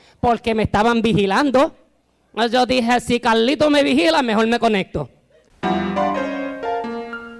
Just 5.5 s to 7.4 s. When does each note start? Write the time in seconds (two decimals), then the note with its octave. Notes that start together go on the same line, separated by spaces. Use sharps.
5.63 E2 F3 G3 E4 F#5
5.96 D4 D5 F5 F#5 B5 C6
6.14 C#4 C5 C#5 D#5
6.63 A#4 F5 A5
6.84 A#3
7.13 F6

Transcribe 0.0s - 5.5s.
porque me estaban vigilando. Yo dije, si Carlito me vigila, mejor me conecto.